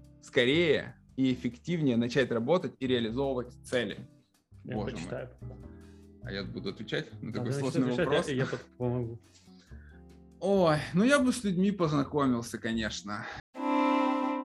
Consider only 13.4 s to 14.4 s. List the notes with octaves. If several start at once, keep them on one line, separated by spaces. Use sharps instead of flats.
C4 D4 E4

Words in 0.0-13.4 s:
скорее и эффективнее начать работать и реализовывать цели? Я Боже почитаю. мой. А я буду отвечать на такой а, сложный вопрос. Я, я помогу. Ой, ну я бы с людьми познакомился, конечно.